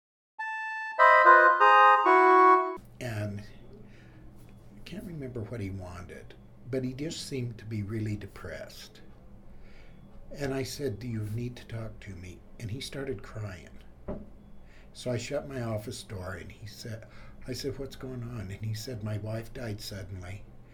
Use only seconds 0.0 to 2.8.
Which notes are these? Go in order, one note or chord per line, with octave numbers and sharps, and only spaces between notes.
A5
C5 D#5 E5 B5
F4 B4 C5 D#5
G#4 C5 A#5 D#6
E4 F#4 C#6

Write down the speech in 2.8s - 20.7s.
and I can't remember what he wanted, but he just seemed to be really depressed. And I said, "Do you need to talk to me?" And he started crying. So I shut my office door, and he said, "I said, what's going on?" And he said, "My wife died suddenly."